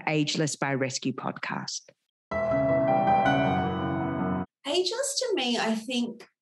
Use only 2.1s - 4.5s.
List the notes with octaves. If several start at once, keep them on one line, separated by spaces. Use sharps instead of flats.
E1 E5
C#3 E5
E2 E5
G3 G5
E1 G5
E5
C#3 F#5
F#2
E3
C#3
B3
F#2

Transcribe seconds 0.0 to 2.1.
Ageless by Rescu podcast.